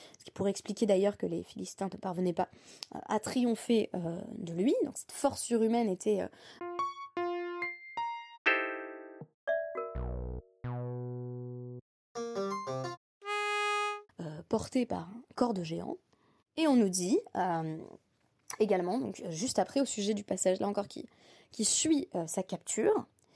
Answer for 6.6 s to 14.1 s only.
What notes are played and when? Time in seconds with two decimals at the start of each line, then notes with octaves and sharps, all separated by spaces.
6.61 F4
6.79 C#6
7.17 F4
7.62 C7
7.97 A#5
8.46 D#4 E4 G4 A4 C5 E5
9.47 D5 E5
9.75 F#4 A#4
9.95 B1
10.64 B2
12.15 A#3
12.36 G3
12.51 C6
12.67 C3
12.84 F4
13.24 G#4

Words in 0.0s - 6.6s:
Ce qui pourrait expliquer d'ailleurs que les Philistins ne parvenaient pas à triompher de lui. Donc cette force surhumaine était